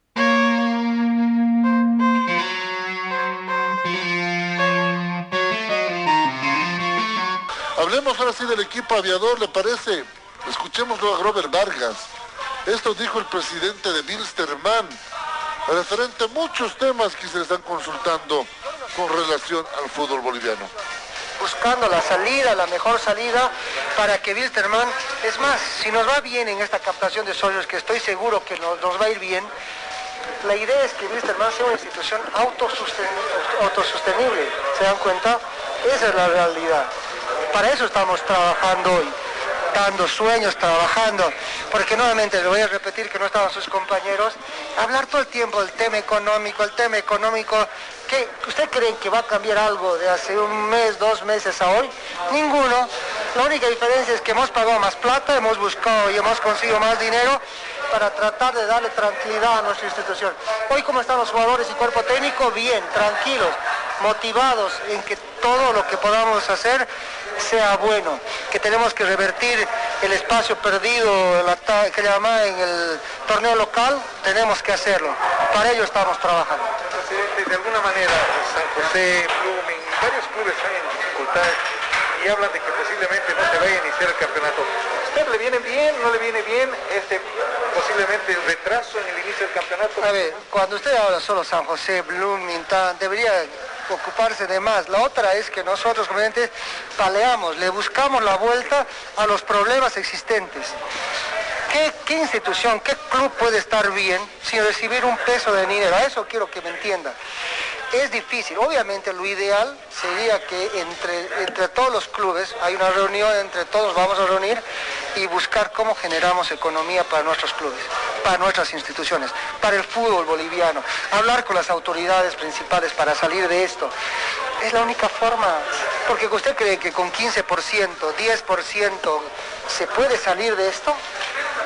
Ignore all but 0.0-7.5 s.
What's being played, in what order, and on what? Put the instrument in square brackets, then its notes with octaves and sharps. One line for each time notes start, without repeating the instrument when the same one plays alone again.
[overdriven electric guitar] A#3 [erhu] C#5
[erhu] C5
C5
[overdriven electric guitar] F3
F#3
[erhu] C5
C5
[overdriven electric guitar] F3
F#3
F3
[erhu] C#5
[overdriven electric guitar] F#3 [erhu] C#5
[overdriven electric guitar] A3
[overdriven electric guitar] F#3 [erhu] D#5
[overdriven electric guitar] F3
[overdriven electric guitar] D#3 [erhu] A#5
[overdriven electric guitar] C3
[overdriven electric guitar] C#3 [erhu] C6
[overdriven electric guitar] D#3
F3
[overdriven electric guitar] F3 [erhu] C#6
[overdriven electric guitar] A3
F#3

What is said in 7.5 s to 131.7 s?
Hablemos ahora sí del equipo aviador, ¿le parece? Escuchémoslo a Robert Vargas. Esto dijo el presidente de Wilstermann, referente a muchos temas que se están consultando con relación al fútbol boliviano. buscando la salida, la mejor salida para que Wilterman, es más, si nos va bien en esta captación de socios, que estoy seguro que nos, va a ir bien, la idea es que Wilsterman sea una institución autososten- autosostenible, ¿se dan cuenta? Esa es la realidad. Para eso estamos trabajando hoy, dando sueños, trabajando, porque nuevamente le voy a repetir que no estaban sus compañeros, hablar todo el tiempo del tema económico, el tema económico, ¿qué? ¿usted cree que va a cambiar algo de hace un mes, dos meses a hoy? Ninguno. La única diferencia es que hemos pagado más plata, hemos buscado y hemos conseguido más dinero para tratar de darle tranquilidad a nuestra institución. Hoy como están los jugadores y cuerpo técnico, bien, tranquilos, motivados en que todo lo que podamos hacer sea bueno, que tenemos que revertir el espacio perdido el ata- que llama en el torneo local, tenemos que hacerlo. Para ello estamos trabajando. Presidente, de alguna manera San José, Blooming, varios clubes están en dificultades y hablan de que posiblemente no se vaya a iniciar el campeonato. ¿A usted le viene bien, no le viene bien este posiblemente retraso en el inicio del campeonato? A ver, cuando usted habla solo San José, Bloomington, debería ocuparse de más. La otra es que nosotros, como paleamos, le buscamos la vuelta a los problemas existentes. ¿Qué, qué institución, qué club puede estar bien sin recibir un peso de dinero? A eso quiero que me entienda. Es difícil. Obviamente lo ideal sería que entre, entre todos los clubes hay una reunión, entre todos vamos a reunir y buscar cómo generamos economía para nuestros clubes, para nuestras instituciones, para el fútbol boliviano. Hablar con las autoridades principales para salir de esto. Es la única forma. Porque usted cree que con 15%, 10% se puede salir de esto.